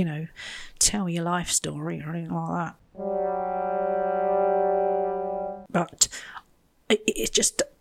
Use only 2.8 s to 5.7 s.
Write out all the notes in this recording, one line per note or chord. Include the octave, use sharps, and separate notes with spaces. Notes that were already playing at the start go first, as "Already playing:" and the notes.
F#3 G3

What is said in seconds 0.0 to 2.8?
know, tell your life story or anything like that.